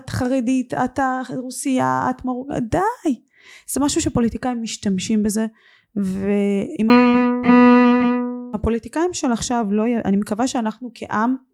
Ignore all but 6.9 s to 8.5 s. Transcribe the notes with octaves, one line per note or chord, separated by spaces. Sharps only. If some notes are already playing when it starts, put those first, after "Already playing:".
Already playing: B3
B3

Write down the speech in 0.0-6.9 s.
את חרדית את רוסייה את מרוקה די זה משהו שפוליטיקאים משתמשים בזה ועם